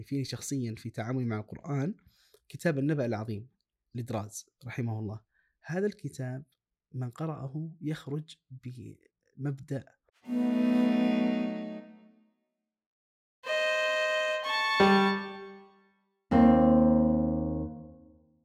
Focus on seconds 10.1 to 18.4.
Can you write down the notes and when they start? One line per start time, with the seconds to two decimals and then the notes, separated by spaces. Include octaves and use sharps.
10.27 F#3 A3 B3 D#4
13.45 C5 D#5
14.44 A5 C#6
14.80 G3
16.31 D#2 A#3 C4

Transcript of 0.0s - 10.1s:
فيني شخصيا في تعاملي مع القرآن كتاب النبأ العظيم. لدراز رحمه الله. هذا الكتاب من قرأه يخرج بمبدأ